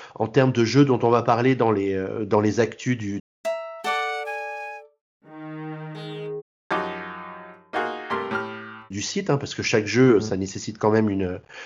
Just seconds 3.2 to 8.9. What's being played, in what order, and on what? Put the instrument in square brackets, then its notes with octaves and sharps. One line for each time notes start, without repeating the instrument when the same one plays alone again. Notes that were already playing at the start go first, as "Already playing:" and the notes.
[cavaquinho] E5 A#5
[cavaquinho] A4 D5 D6 [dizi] F#5
[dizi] G#5
[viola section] D#3
[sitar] G#3
[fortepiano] F#2 F3 D#4 F#4 G4 D6
A#3 D#4 F4 F#4 G#4
G2 C3 A3 A#4 C6
A2 G4 F6